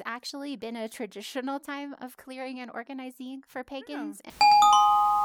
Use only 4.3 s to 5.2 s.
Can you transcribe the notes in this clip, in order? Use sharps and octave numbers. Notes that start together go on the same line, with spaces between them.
G#5
G#5
D#6
C6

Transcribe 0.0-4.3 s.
actually been a traditional time of clearing and organizing for pagans oh.